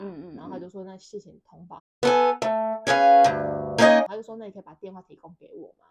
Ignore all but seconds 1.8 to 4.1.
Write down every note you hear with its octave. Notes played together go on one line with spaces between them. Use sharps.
B3 A4 G#5
A3
C#4 G#4 B4 F5
D2 G2
A#3 C#4 D#4 G4 D#5 G#5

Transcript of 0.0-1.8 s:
嗯嗯。然后他就说，那谢谢你通报。